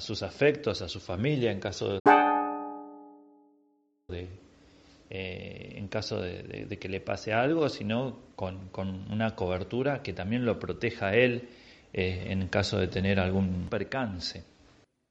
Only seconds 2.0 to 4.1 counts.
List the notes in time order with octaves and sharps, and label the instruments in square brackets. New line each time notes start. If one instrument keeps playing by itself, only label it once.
[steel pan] D4 G#4 F#5 G5 A5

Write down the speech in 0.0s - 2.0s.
sus afectos, a su familia en caso